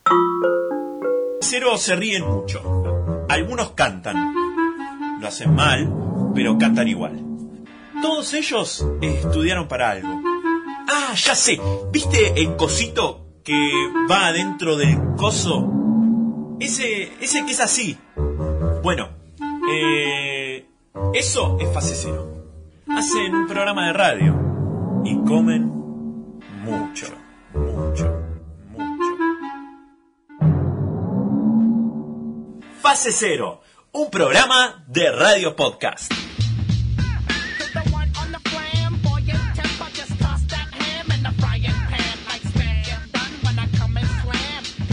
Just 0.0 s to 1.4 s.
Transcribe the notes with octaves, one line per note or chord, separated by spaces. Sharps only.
E6
F4 C#6 D#6
A4 C5
D4
G4 B4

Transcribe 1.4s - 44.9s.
cero se ríen mucho. Algunos cantan. Lo hacen mal, pero cantan igual. Todos ellos estudiaron para algo. Ah, ya sé. ¿Viste el cosito que va adentro del coso? Ese, ese que es así. Bueno, eh, eso es fase cero. Hacen un programa de radio y comen mucho, mucho, mucho. Fase cero, un programa de radio podcast.